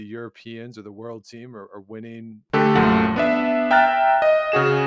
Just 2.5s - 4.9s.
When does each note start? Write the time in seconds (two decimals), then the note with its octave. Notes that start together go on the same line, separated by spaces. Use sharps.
2.53 D3 A3 G4 A4
2.75 A#1 F#2 F3 A3 F#5
3.16 B3 D4 E5
3.71 E5 G5 A#5 F6 F#6 A6
4.22 D#5
4.52 C#3 F#4 G#4 E7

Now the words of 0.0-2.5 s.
Europeans or the world team are, are winning